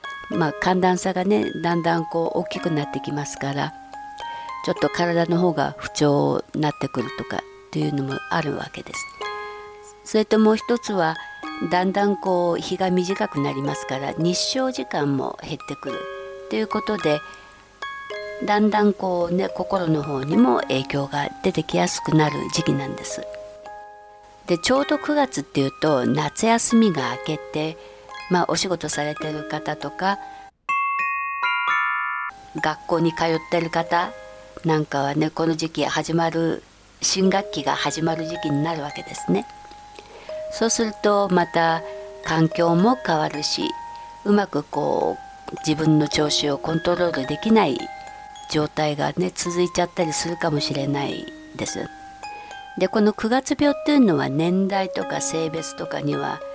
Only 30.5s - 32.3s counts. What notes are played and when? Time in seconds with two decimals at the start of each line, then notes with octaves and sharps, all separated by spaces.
30.69 C#6 C7 E7
30.99 A#6 D#7
31.43 B5 F6 C7 D7 F7
31.68 D6 E6 F6 A6 C#7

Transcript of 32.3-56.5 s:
学校に通ってる方なんかはねこの時期始まる新学期が始まる時期になるわけですね。そうするとまた環境も変わるしうまくこう自分の調子をコントロールできない状態がね続いちゃったりするかもしれないです。でこの9月病っていうのは年代とか性別とかには